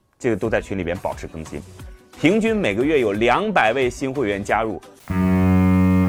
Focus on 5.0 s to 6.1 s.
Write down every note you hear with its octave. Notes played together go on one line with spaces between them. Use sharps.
F#2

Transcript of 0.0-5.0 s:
这个都在群里边保持更新。平均每个月有两百位新会员加入，